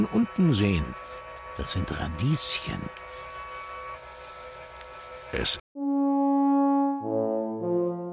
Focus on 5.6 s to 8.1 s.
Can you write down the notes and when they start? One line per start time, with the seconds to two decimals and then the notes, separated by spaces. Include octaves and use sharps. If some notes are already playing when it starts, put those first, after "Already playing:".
5.78 C#4
7.02 A2
7.61 F3